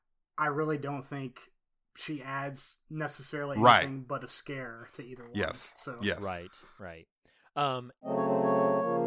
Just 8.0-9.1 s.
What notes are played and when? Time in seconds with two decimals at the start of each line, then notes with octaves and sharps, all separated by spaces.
8.04 C#3 F#3 A3 C4 D#5
8.17 C#5
8.29 C5
8.43 C#5
8.81 C#3 F3 A#3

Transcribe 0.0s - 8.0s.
I really don't think she adds necessarily Right. anything but a scare to either one. Yes. So Yes. Right, right. Um,